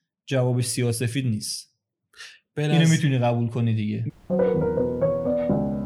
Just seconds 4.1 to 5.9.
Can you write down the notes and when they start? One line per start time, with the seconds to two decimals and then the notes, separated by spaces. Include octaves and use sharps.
4.30 F#3 C5
4.39 B4
4.45 A#4
4.54 E2
4.61 A#4
4.77 B2 B4
5.01 E2 C#5
5.25 B3 D5
5.49 C#2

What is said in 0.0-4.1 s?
جوابش سیاسفید نیست. به اینو نظر- می‌تونی قبول کنی دیگه.